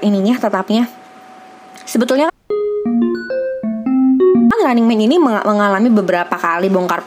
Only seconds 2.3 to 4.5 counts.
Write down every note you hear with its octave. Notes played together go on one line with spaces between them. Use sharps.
G#4
A#3
F4
F#6
C5
A3
C4
F#4
A#3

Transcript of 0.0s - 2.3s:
ininya tetapnya? Sebetulnya